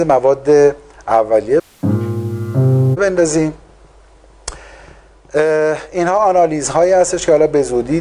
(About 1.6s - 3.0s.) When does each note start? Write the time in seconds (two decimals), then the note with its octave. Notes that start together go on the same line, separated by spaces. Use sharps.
1.83 G#2
1.88 A#2
2.54 C3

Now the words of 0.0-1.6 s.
مواد اولیه